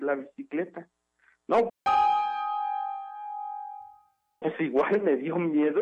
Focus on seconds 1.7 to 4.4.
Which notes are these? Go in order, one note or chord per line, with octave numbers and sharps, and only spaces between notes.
G5 G#5 D#6